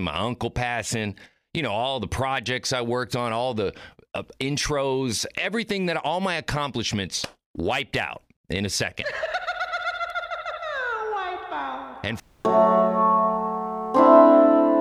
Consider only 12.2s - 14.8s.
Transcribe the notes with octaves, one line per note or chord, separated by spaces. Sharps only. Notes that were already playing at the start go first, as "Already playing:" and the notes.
F#3 A3
C4 D4 E4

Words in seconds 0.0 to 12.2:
my uncle passing, you know, all the projects I worked on, all the uh, intros, everything that all my accomplishments wiped out in a second. And